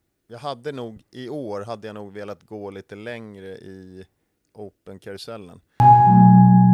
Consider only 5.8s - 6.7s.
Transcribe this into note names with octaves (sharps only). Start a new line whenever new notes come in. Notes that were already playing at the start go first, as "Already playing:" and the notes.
Already playing: B2 G#5
F#3 A3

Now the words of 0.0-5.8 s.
jag hade nog, i år hade jag nog velat gå lite längre i Open-karusellen.